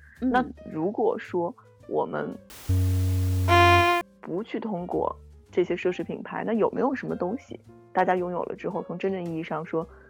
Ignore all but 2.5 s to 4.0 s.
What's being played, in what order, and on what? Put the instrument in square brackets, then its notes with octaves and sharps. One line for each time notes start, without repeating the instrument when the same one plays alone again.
[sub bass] F#2
[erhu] F4